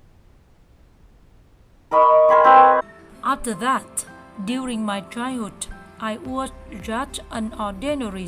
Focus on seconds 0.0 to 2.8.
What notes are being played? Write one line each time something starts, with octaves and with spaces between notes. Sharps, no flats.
A#4 D#5 B5 C#6
A#4 G#5 B5 C6
C4 F#4 B4